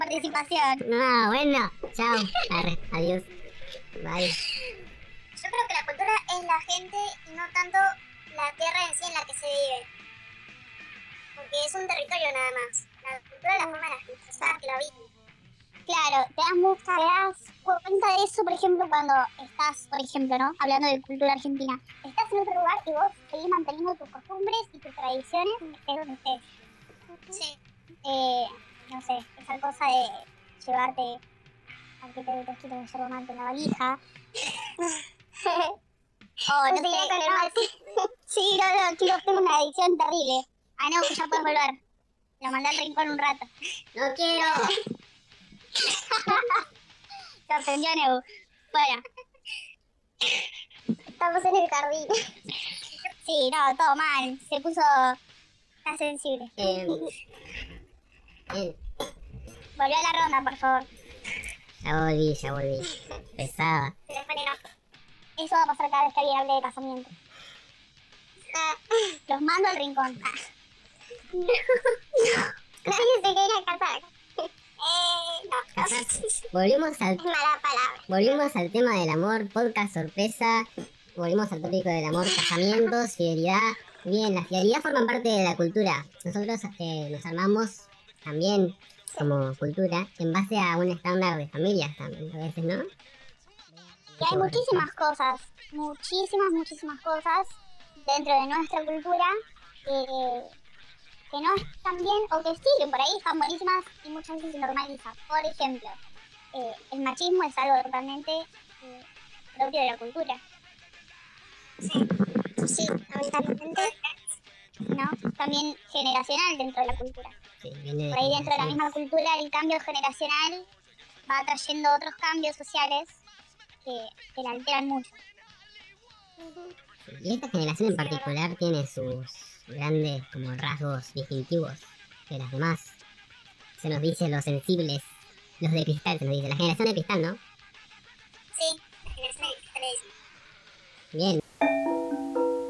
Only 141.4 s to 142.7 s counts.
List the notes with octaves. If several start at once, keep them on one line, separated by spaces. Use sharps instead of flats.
C#4 E5 G#5
E4 B4
C#4
E4 B4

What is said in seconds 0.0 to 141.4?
participación. no, bueno, chao. Arre, adiós. Bye. Yo creo que la cultura es la gente y no tanto la tierra en sí en la que se vive. Porque es un territorio nada más. La cultura la forman las personas que lo habitan. Claro, te das, mu- te das cuenta de eso, por ejemplo, cuando estás, por ejemplo, ¿no? Hablando de cultura argentina. Estás en otro lugar y vos seguís manteniendo tus costumbres y tus tradiciones, estés donde estés. Sí. Eh, no sé, esa cosa de llevarte al que te des kilos de yerba mate en la valija. o no Sí, sé, con el mate. Sí, no, no, chicos, tengo una adicción terrible. Ah, no, que ya puedes volver. Lo mandé al rincón un rato. ¡No quiero! Se ofendió Neu. Bueno, Estamos en el jardín. sí, no, todo mal. Se puso... Está sensible. Eh, Volvió a la ronda, por favor. ya volví, ya volví. Pesada. No. Eso va a pasar cada vez que alguien hable de casamiento. Ah, Los mando al rincón. Ah, Nadie se quiere casar. Eh, no. Casarse. Volvimos al, Es mala palabra. volvimos al tema del amor, podcast sorpresa. Volvimos al tópico del amor, casamientos, fidelidad. Bien, la fidelidad forma parte de la cultura. Nosotros eh, nos armamos también como cultura en base a un estándar de familias también, a veces, ¿no? Y hay muchísimas cosas, muchísimas, muchísimas cosas dentro de nuestra cultura que, que no están bien o que sí, que por ahí están buenísimas y muchas veces se normaliza. Por ejemplo, eh, el machismo es algo totalmente eh, propio de la cultura, Sí, lamentablemente. ¿No? También generacional dentro de la cultura. Sí, viene Por ahí dentro de la misma cultura el cambio generacional va trayendo otros cambios sociales que, que la alteran mucho. Y esta generación en particular tiene sus grandes como rasgos distintivos de las demás. Se nos dice los sensibles, los de cristal, se nos dice. La generación de cristal, ¿no? Sí, la generación de cristales. Bien,